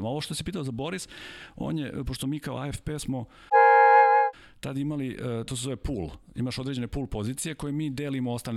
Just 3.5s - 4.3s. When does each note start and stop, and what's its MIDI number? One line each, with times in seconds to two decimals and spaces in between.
3.52 4.26 70
3.52 4.26 72
3.52 4.26 80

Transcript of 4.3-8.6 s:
tad imali, e, to se zove pool, imaš određene pool pozicije koje mi delimo ostale,